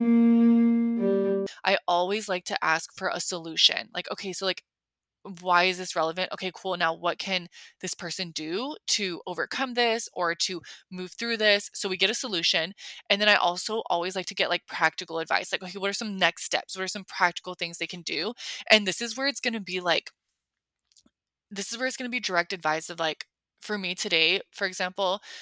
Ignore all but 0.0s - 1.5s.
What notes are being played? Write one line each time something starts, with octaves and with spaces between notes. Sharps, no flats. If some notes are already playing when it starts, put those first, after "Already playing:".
Already playing: A#3
G3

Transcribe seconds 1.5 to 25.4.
i always like to ask for a solution like okay so like why is this relevant? Okay, cool. Now, what can this person do to overcome this or to move through this? So we get a solution. And then I also always like to get like practical advice like, okay, what are some next steps? What are some practical things they can do? And this is where it's going to be like, this is where it's going to be direct advice of like for me today for example